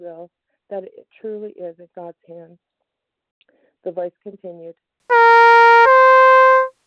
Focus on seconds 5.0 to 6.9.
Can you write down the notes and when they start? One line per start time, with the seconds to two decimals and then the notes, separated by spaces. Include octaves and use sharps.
5.12 A#4
5.86 C5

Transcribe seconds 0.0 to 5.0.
will, that it truly is in God's hands. The voice continued,